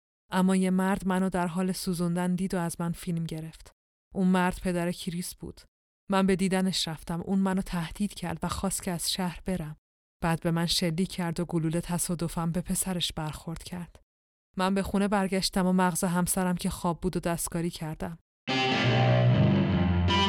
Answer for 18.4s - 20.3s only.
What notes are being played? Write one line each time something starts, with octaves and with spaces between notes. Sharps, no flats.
C4 G4
A3 G4
B1
D2 G2
F2
G3 B5